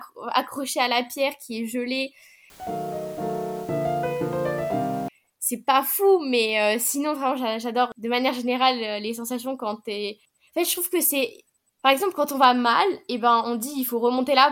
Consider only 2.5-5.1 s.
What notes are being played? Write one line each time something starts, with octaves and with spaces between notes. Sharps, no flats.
F#5
D#3 F#3 A3 F5
D#5
D#3 F#3 A3 F5
D3 F3 A#3 E5
F5
B4
D3 F3 A#3
C5
D5
E5
C3 D#3 G3 F5